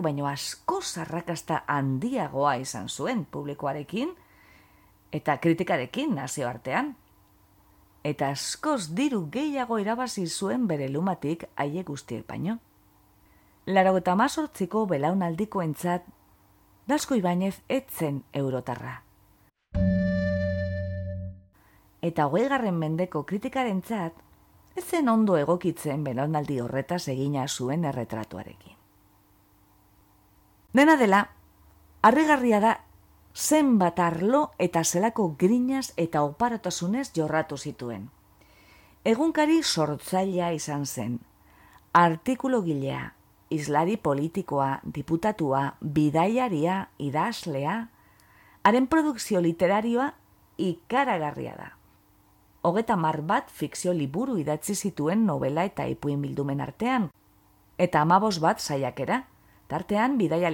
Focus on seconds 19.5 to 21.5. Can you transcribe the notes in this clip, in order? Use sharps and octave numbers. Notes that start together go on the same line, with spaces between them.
G#1 F#2 D5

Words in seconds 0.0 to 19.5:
baino asko zarrakasta handiagoa izan zuen publikoarekin eta kritikarekin nazioartean. Eta askoz diru gehiago irabazi zuen bere lumatik haie guztiek baino. Laro eta mazortziko belaunaldiko entzat, Dasko Ibanez etzen eurotarra.